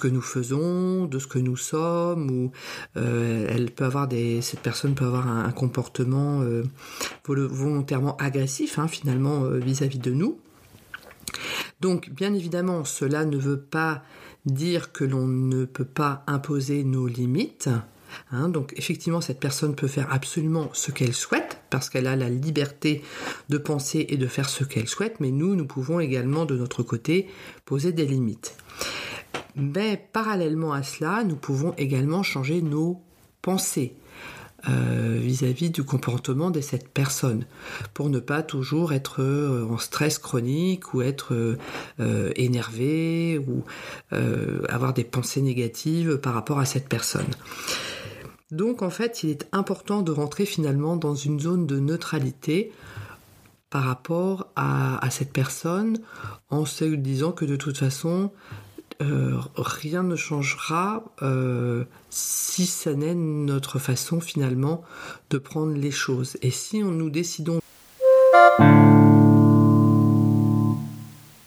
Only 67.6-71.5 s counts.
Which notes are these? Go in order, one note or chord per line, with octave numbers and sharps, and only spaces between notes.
C5
F4 D5 F5
A2 D3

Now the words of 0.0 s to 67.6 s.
que nous faisons, de ce que nous sommes, ou euh, elle peut avoir des, cette personne peut avoir un, comportement volontairement agressif, hein, finalement vis-à-vis de Donc, bien évidemment, cela ne veut pas dire que l'on ne peut pas imposer nos limites. Hein. donc effectivement, cette personne peut faire absolument ce qu'elle souhaite parce qu'elle a la liberté de penser et de faire ce qu'elle souhaite, mais nous, nous pouvons également de notre côté poser des limites. Mais parallèlement à cela, nous pouvons également changer nos pensées. Euh, vis-à-vis du comportement de cette personne pour ne pas toujours être euh, en stress chronique ou être euh, énervé ou avoir des pensées négatives par rapport à cette personne. Donc en fait, il est important de rentrer finalement dans une zone de neutralité par rapport à, à cette personne en se disant que de toute façon, euh, rien ne changera euh, si ça n'est notre façon finalement de prendre les choses. Et si nous décidons